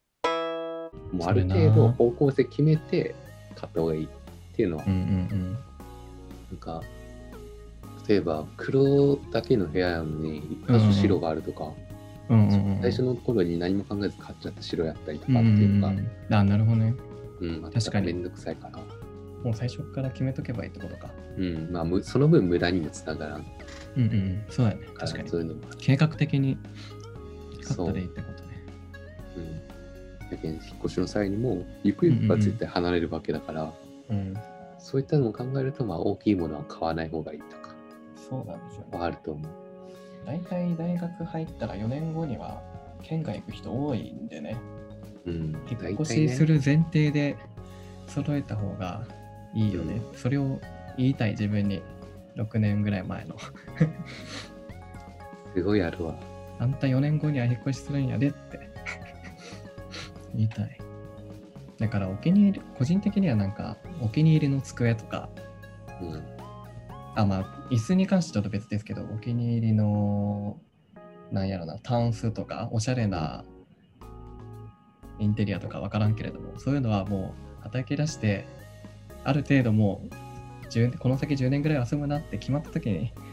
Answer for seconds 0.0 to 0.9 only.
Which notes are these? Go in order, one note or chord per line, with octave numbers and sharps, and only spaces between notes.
E3 E4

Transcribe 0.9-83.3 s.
もうある程度方向性決めて買った方がいいっていうのは、うんうんなんか例えば黒だけの部屋なのに一箇所白があるとか、うんうんうん最初の頃に何も考えず買っちゃった城やったりとかうんっていうのが、うんうんあ、なるほどね。うん、あ確かにめんどくさいから。もう最初から決めとけばいいってことか。うん、まあ、むその分無駄にもつながらんかうんうんうん。そうだよね。ら確かにそう。いうのも計画的に買そうったでいいってことね。うん。だけど引っ越しの際にも、ゆくゆくは絶対離れるわけだから、うん。そういったのを考えると、まあ、大きいものは買わない方がいいとかそうなんですよあると思う。大体大学入ったら4年後には 県外行く人多いんでね。うん。引っ大越しする前提で揃えた方がいいよね。それを言いたい自分に 6年ぐらい前の。すごいあるわ。あんた4年後には引っ越しするんやでって 言いたい。だからお気に入り、個人的にはなんかお気に入りの机とか、うん。あ、まあ椅子に関してちょっと別ですけど、お気に入りの、なんやろな、タンスとか、おしゃれなインテリアとかわからんけれども、そういうのはもう叩き出して、ある程度も う10この先10年ぐらいは住むなって決まった時に